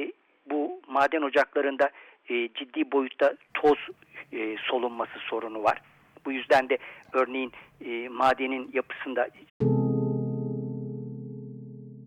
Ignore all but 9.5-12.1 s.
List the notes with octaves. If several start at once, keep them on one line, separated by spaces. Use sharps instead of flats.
C3 E3 G#3 B3 G#4 A4